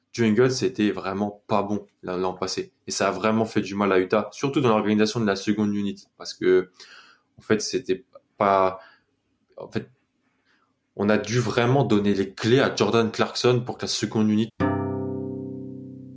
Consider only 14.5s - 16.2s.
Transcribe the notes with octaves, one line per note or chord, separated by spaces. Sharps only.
G2 C3 A#3 D5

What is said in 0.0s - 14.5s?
Joe Ingles c'était vraiment pas bon l'an passé et ça a vraiment fait du mal à Utah, surtout dans l'organisation de la seconde unit parce que en fait c'était pas en fait on a dû vraiment donner les clés à Jordan Clarkson pour que la seconde unit